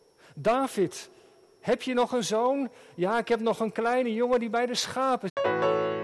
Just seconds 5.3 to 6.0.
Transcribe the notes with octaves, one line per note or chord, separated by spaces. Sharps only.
C#5
A2 E3 F#4 B4
A4 C#5